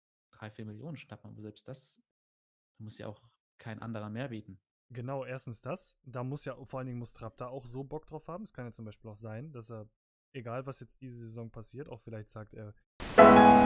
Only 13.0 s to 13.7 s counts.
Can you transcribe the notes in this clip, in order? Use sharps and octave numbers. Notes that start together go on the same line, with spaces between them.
A2 G#3 B3 E5
G#5